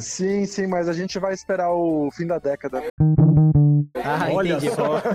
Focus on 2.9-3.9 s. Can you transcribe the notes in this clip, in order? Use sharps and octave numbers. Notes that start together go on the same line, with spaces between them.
D#3
D3 E3
D#3
D3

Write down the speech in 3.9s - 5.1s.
Ah, Olha entendi. Só.